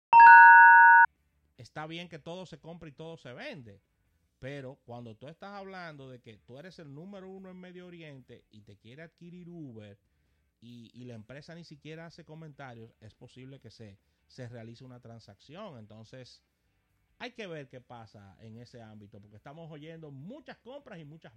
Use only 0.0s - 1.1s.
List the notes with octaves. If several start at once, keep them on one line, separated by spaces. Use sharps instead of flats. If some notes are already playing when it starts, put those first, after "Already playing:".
A#5
G#6
F#6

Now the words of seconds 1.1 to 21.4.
está bien que todo se compra y todo se vende. Pero cuando tú estás hablando de que tú eres el número uno en Medio Oriente y te quiere adquirir Uber y, y la empresa ni siquiera hace comentarios, es posible que se, se realice una transacción. Entonces, hay que ver qué pasa en ese ámbito, porque estamos oyendo muchas compras y muchas